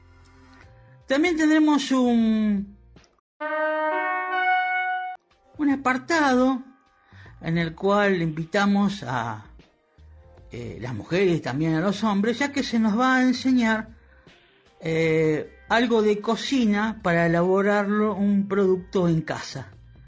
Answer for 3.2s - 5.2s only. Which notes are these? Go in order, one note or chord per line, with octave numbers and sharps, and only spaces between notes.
D#4
F#4
F#5